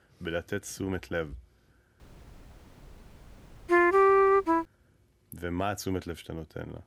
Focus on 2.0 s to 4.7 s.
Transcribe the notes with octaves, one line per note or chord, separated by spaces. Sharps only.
F4
G4
E4